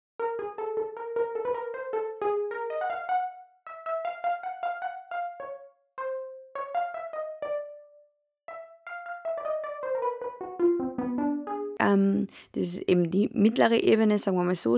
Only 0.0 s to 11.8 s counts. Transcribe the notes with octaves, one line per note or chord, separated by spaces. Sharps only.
A#4
G#4
A4
A4
A#4
A#4
A4
B4
A#4
C5
A4
G#4
A#4
D#5
F#5
F5
F#5
E5
E5
F5
F5
F#5
F5
F#5
F5
C#5
C5
C#5
F5
E5
D#5
D5
E5
F5
F5
E5
D5
D#5
D5
C5
A#4
B4
B4
F#4
F4
C4
B3
D4
G#4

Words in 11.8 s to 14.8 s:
Ähm, das ist eben die mittlere Ebene, sagen wir mal so.